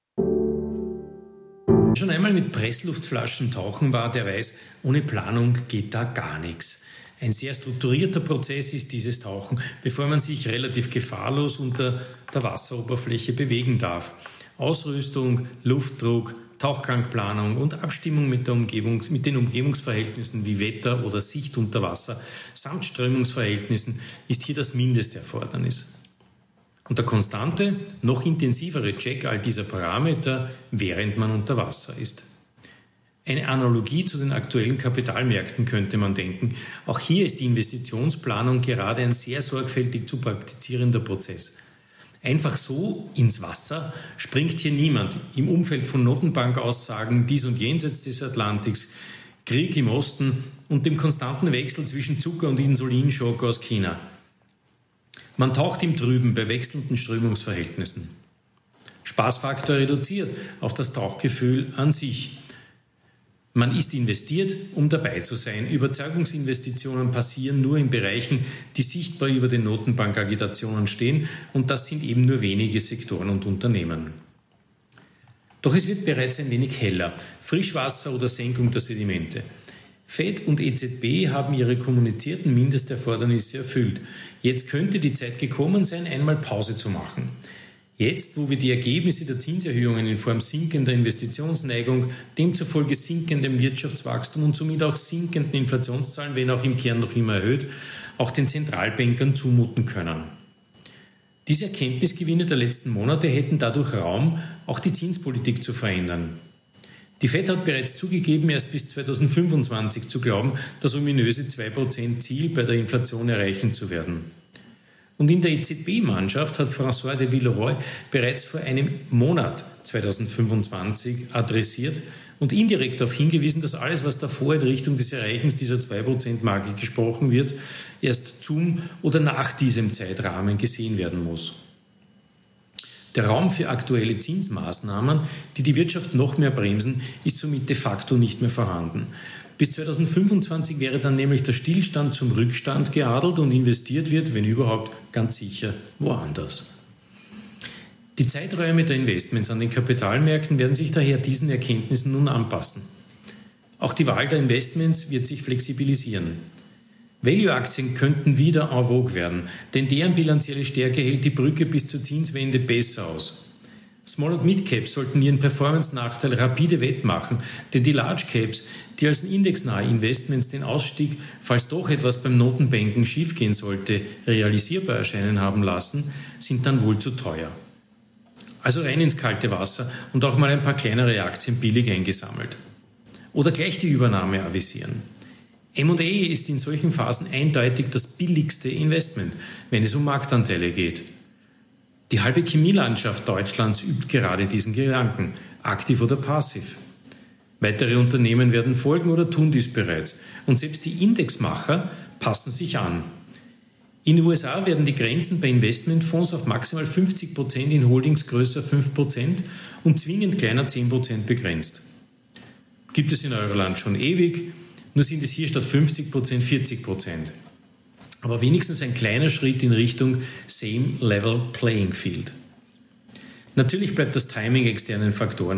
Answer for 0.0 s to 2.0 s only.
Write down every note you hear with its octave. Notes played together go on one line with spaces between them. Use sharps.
D2 D3 F#3 A3 G4
B1 A2 E3 G4